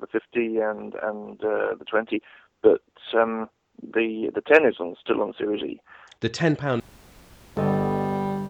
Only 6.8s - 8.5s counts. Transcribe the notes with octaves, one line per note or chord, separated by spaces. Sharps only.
G1 G3 B3 A4 D#5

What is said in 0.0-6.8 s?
the 50 and and uh, the 20, but um, the the 10 is on, still on Series E. The 10 pound